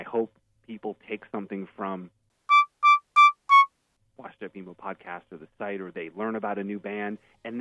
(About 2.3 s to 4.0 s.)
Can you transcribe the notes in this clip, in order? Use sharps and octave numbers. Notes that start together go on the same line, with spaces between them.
D6
D6
D6
C#6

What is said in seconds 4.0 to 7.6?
Washed Up Emo podcast or the site, or they learn about a new band and